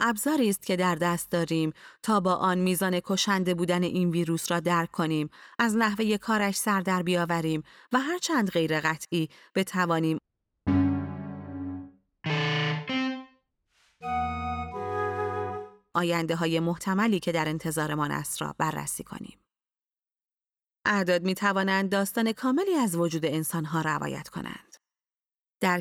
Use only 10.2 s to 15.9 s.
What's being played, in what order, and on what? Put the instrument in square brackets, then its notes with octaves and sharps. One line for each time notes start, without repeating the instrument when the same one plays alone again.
[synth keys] F#2 D3 G3 C#4
[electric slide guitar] D#3 A4
C4
[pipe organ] E2 A#3 D#6 [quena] F#5
[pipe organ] G2 F#4 B4 [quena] G#4